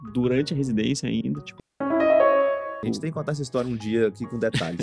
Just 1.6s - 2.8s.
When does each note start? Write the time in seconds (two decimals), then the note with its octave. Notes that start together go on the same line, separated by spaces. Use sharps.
1.80 C#4
1.90 E4
2.00 D#5
2.10 E5
2.20 C#5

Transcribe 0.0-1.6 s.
durante a residência ainda, tipo...